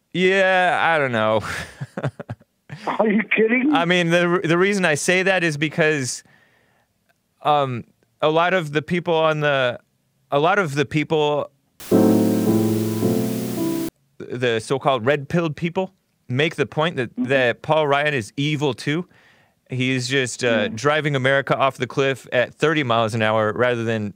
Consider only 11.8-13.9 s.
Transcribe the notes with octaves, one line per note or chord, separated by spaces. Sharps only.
A2 F#3 A3 C4 D#4
A2 F3 G#3
B2 F#3 A3 C4 F4
D3 G3 C4 E4